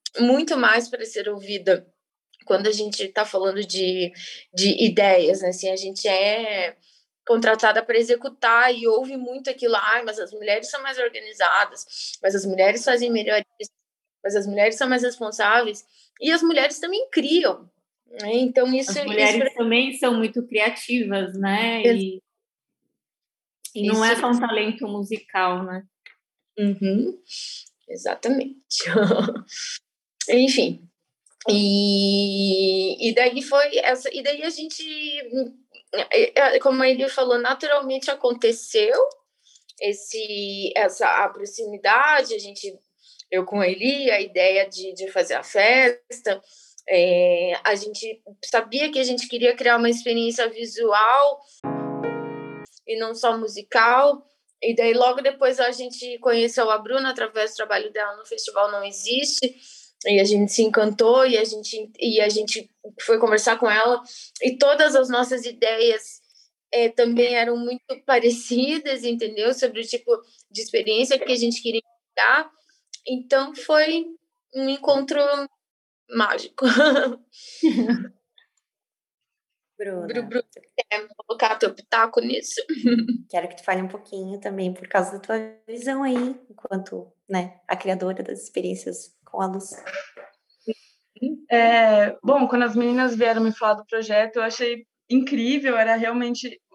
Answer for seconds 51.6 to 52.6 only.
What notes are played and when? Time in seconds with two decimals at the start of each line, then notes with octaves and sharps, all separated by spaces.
51.64 C#3 E3 G#3 B3
52.03 A#4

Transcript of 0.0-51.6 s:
muito mais para ser ouvida quando a gente está falando de, de ideias, né? Assim, a gente é contratada para executar e ouve muito aquilo, ah, mas as mulheres são mais organizadas, mas as mulheres fazem melhor isso, mas as mulheres são mais responsáveis e as mulheres também criam. Então isso as mulheres isso... também são muito criativas, né? E, e não é só um talento musical, né? Uhum. Exatamente. Enfim. E, e daí foi essa, e daí a gente é, é, como ele falou, naturalmente aconteceu esse essa a proximidade, a gente eu com ele, a ideia de, de fazer a festa, é, a gente sabia que a gente queria criar uma experiência visual